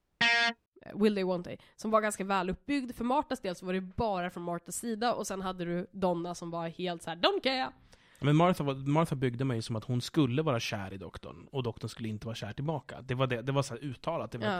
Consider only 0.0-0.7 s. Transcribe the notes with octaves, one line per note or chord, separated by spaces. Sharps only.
A#3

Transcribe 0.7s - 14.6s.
eh, Will They Want They, som var ganska väl uppbyggd. För Martas del så var det bara från Martas sida och sen hade du Donna som var helt så här: Don't care! Men Martha, Martha byggde mig som att hon skulle vara kär i doktorn, och doktorn skulle inte vara kär tillbaka. Det var, det, det var så uttalat, det var Ja.